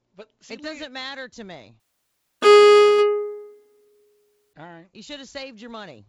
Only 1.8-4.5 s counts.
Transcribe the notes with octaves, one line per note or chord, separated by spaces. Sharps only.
G#4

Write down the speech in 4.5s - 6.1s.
All right. You should have saved your money.